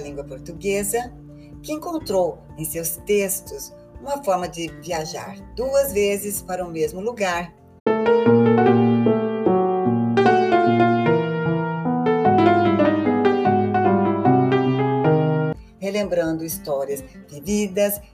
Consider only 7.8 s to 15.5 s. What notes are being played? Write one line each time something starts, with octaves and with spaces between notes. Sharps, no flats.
A3 A4
A#4
A#2 A#4
A4
F#4
A#2 G4
A3
F#3
A#2
G4
A3 F#4
F4
A#2
F4
E3 A#4
E3
B3
A4
G#2 F#4
E4
F4
G3 E4
D4
D#4
B3 G#4
G4
G#2 F#4
F#4
G3 F4
E4
C3 F#4
G4
C3
G#4
D#3 A#4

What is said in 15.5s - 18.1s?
relembrando histórias vividas,